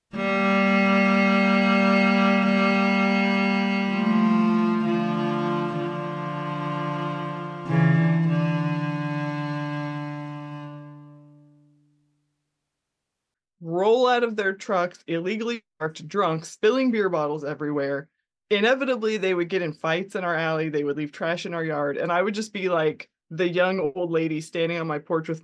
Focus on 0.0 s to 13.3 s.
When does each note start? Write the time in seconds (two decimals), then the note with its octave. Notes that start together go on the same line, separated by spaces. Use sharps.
0.16 G3 A#3
3.91 F3 A3
4.85 D3 F3
5.79 D3 F3
7.67 C#3 E3
7.99 D3
8.29 D3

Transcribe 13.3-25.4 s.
roll out of their trucks illegally parked drunk spilling beer bottles everywhere. Inevitably they would get in fights in our alley. They would leave trash in our yard. And i would just be like the young old lady standing on my porch with